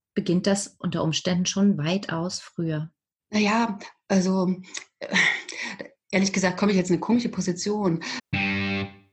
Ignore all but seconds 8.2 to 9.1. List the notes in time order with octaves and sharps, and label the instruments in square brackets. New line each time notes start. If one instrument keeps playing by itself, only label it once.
[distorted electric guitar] G2 G3